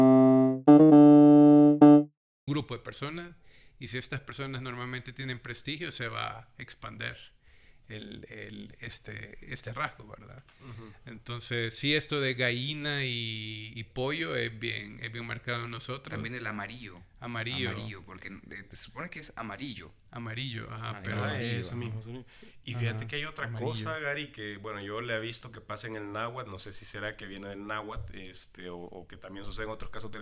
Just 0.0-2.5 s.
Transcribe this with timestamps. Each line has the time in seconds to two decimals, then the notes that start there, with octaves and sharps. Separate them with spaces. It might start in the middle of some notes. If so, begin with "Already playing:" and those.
Already playing: C3
0.67 D3
0.79 D#3
0.91 D3
1.81 D3